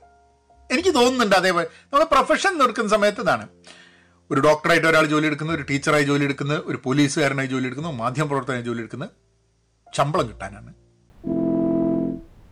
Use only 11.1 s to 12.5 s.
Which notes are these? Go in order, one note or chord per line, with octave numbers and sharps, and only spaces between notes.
F1 E4